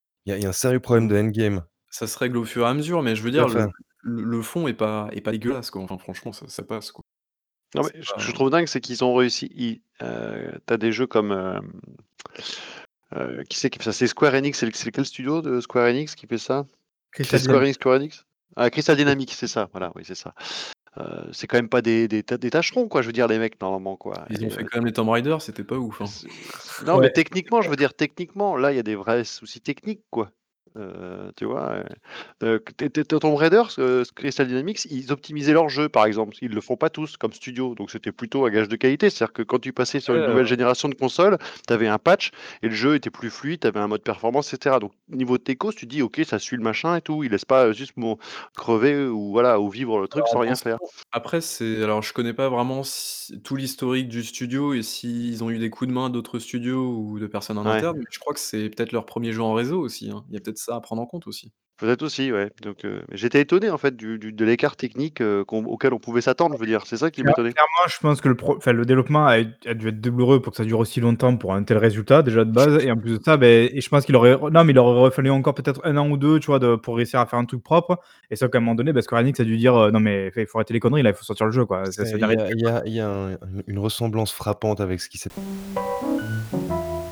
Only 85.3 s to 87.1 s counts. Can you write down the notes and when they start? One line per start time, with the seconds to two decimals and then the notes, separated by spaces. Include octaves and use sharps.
85.37 G3
85.76 B4 C#5 D5 G5 B5
86.01 B3 C#4 D#4
86.18 A2 F#6
86.52 D3 E3 F#3 C#4
86.68 E2 F4 E5 B5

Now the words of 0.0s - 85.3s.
Il y a il y a un sérieux problème de endgame. Ça se règle au fur et à mesure, mais je veux Tout à dire le fait. le le fond est pas est pas dégueulasse quoi, enfin franchement ça ça passe quoi. non mais je pas trouve dingue, c'est qu'ils ont réussi ils, heu, tu as des jeux comme, hem, heu, qui c'est qui fait ça? C'est Square Enix, c'est c'est quel studio de Square Enix qui fait ça? C'est Crystal Square. Enix, Square Enix? Ah, Crystal Dynamics, c'est ça, voilà, oui, c'est ça. Heu, c'est quand même pas des des ta des tâcherons, quoi, je veux dire, les mecs, normalement, quoi ils ont et fait quand même les Tomb Raider, c'était pas ouf, hein. non, mais techniquement, je veux dire, techniquement, là, il y a des vrais soucis techniques, quoi. Heu, tu vois? T t Tomb Raider, ce Crystal Dynamics, ils optimisaient leur jeu, par exemple. Ils le font pas tous comme studio, donc c'était plutôt un gage de qualité. C'est-à-dire que quand tu passais sur une nouvelle génération de consoles, tu avais un patch et le jeu était plus fluide, tu avais un mode performance et cetera. Donc niveau techos, tu dis: «OK, ça suit le machin et tout». Ils laissent pas, juste mon crever ou voilà, ou vivre le truc Alors sans rien faire. après c'est alors je connais pas vraiment si tout l'historique du studio et s'ils ont eu des coups de main d'autres studios ou de personnes en Ouais. interne, mais je crois que c'est peut-être leur 1er jeu en réseau aussi, hein. Il y a peut-être ça à prendre en compte aussi. Peut-être aussi, ouais. Donc, heu, j'étais étonné en fait du du de l'écart technique, qu'on auquel on pouvait s'attendre, je veux dire. C'est ça qui m'étonnait. clairement, je pense que le pro le développement a a dû être douloureux pour que ça dure aussi longtemps pour un tel résultat, déjà de base et en plus de ça, beh et je pense qu'il aurait non, mais il aurait fallu encore peut-être 1 an ou 2, tu vois, de pour réussir à faire un truc propre et sauf qu'à un moment donné, bah, Square Enix a dû dire, heu: «Non mais il faut arrêter les conneries là, il faut sortir le jeu quoi». Ça ça il y a y y un une ressemblance frappante avec ce qui s'est